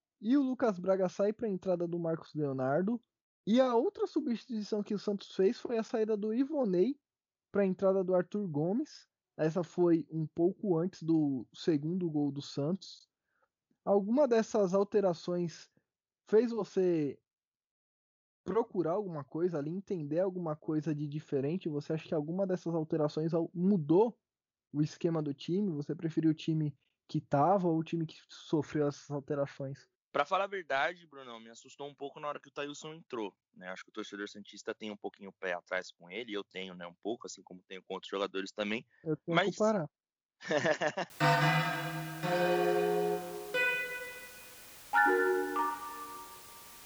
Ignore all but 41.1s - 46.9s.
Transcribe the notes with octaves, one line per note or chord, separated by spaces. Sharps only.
D3 B3
D#3
G#2 F3
B4
G#5 A#5 F6 F#6 A6
D4 F#4 A#4
A#5 D6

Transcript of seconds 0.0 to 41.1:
e o Lucas Braga sai para a entrada do Marcos Leonardo. E a outra substituição que o Santos fez foi a saída do Ivonei para a entrada do Arthur Gomes. Essa foi um pouco antes do segundo gol do Santos. Alguma dessas alterações fez você procurar alguma coisa ali, entender alguma coisa de diferente? Você acha que alguma dessas alterações mudou o esquema do time? Você preferiu o time que tava ou o time que sofreu essas alterações? Para falar a verdade, Bruno, me assustou um pouco na hora que o Thailson entrou. Né? Acho que o torcedor Santista tem um pouquinho o pé atrás com ele, eu tenho, né, um pouco, assim como tenho com outros jogadores também. Eu tenho Mas... que parar.